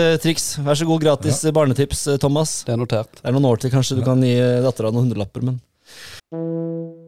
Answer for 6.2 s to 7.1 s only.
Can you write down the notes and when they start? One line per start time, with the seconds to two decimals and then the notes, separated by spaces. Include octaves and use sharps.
6.32 E3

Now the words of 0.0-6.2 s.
eh, triks. Vær så god, gratis ja. barnetips, eh, Thomas. Det er notert. Det er noen år til kanskje du kan gi dattera noen hundrelapper, men